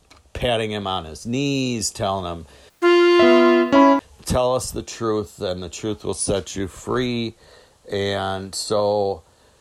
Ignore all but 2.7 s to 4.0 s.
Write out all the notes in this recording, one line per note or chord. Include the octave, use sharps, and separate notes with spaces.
F4
B3 E5
C#4 E4 B5